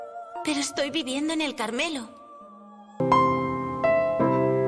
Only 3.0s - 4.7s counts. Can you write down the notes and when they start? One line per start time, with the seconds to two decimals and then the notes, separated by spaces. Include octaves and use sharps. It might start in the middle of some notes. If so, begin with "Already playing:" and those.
Already playing: C3 E3 C4
3.12 C6
3.84 E5
4.19 C3 G3 C4 E4